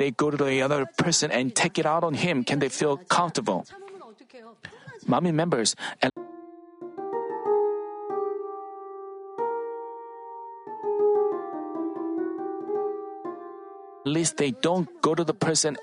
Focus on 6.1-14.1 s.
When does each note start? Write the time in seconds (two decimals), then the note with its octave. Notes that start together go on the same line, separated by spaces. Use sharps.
6.16 F4
6.81 F4
6.98 G4
7.13 A#4
7.30 A4
7.45 G#4
8.10 G4
9.38 A#4
10.67 A4
10.83 G#4
10.99 G#4
11.15 G4
11.32 F4
11.53 D#4
11.75 E4
11.96 F4
12.18 F#4
12.38 G4
12.60 G4
12.67 G#4
12.75 G4
13.25 F4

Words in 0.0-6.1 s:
they go to the other person and take it out on him can they feel comfortable. Manmin members, at